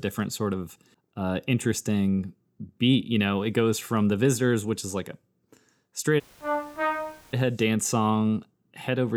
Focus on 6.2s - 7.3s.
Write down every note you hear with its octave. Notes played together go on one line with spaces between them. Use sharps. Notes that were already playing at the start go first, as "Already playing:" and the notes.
D4
D#4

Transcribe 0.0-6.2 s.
different sort of uh, interesting beat. You know, it goes from The Visitors, which is like a straight